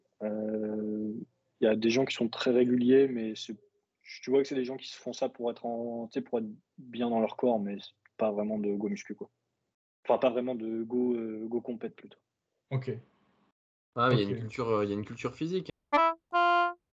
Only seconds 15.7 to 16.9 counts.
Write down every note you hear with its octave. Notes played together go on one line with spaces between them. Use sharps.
D4
E4
F4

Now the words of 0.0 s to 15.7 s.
euh, il y a des gens qui sont très réguliers, mais tu vois que c'est des gens qui se font ça pour être, en, pour être bien dans leur corps, mais pas vraiment de go muscu. Quoi. Enfin, pas vraiment de go, go compète plutôt. Ok. Ah, il, y a une culture, il y a une culture physique